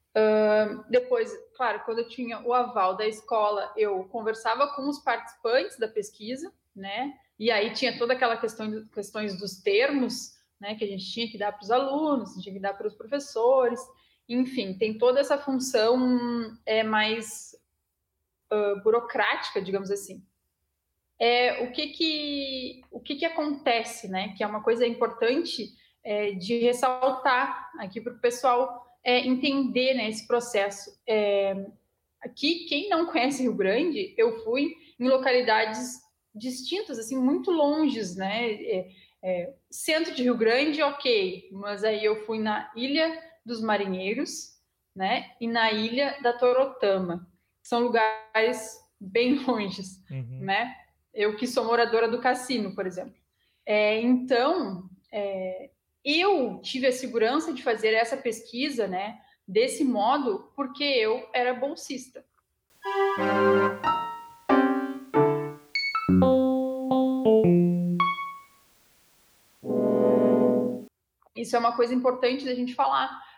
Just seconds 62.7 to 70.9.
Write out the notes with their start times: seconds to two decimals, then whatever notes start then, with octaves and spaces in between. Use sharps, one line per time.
62.82 G4 B5 G#6
63.16 G#2 G3 C5 G5 F6
63.84 A#5 E6
64.49 C4 C#4 G4 D5
65.14 D3 E4 A4
65.75 C#7
65.95 E6
66.09 F#2
66.22 C4
66.91 C4
67.25 A3
67.44 F3
68.00 C#6
69.65 G2 B2 G#3 A3 B3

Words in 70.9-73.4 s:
Isso é uma coisa importante da gente falar,